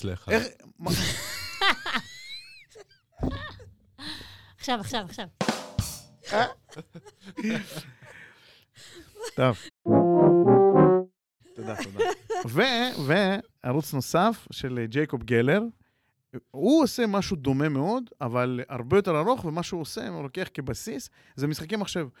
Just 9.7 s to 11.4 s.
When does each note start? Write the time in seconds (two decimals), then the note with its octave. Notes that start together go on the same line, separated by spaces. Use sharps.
9.87 A2 E3 F3 G#3 C#4 F4
10.15 D#3 G3 B3 D#4
10.44 B2 G3 G#3 C#4 G4
10.72 D#3 F#3 G3 C4 F#4